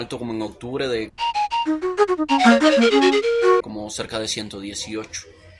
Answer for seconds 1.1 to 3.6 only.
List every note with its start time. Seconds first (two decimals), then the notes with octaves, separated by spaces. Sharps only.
1.19 A#5
1.34 G#5
1.51 A#5
1.66 D#4
1.82 F#4
1.98 G#4
2.08 F#4
2.18 D#4
2.29 C#4 A#5
2.39 F#5
2.44 A#3
2.50 C#5
2.61 D#4
2.64 D#5
2.71 C#5
2.76 A#3
2.81 A#4
2.91 C#4 G#4
3.01 F#4
3.12 G#4
3.23 A#4
3.43 F#4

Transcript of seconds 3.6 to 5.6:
como cerca de 118.